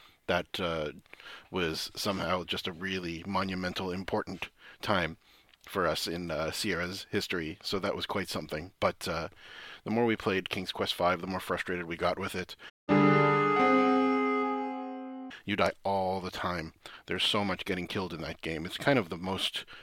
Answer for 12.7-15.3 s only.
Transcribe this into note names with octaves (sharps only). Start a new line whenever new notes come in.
D3 G3 D4 G#4
C4 F#5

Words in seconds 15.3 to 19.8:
You die all the time. There's so much getting killed in that game. It's kind of the most